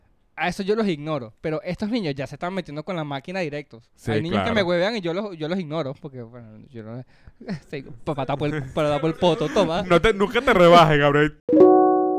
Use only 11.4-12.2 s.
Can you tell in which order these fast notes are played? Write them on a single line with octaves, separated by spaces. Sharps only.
B4 D#4 C#5 F#4